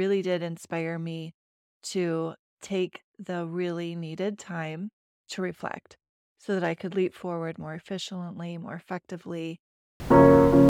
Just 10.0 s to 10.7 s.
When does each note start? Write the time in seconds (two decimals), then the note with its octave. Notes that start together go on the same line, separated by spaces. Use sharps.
10.10 F#2 C#3 F3 A#3 C#4
10.52 C#3 F3 A#3 C#4